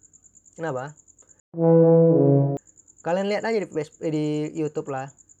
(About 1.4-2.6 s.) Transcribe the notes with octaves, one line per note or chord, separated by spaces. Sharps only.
E3
E3
C#3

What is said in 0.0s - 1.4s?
Kenapa?